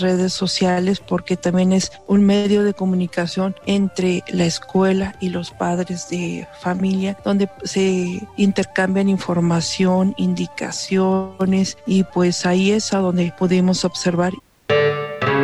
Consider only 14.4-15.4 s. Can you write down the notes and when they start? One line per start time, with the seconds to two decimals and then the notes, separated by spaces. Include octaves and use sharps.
14.70 D3
15.22 C3
15.27 C#3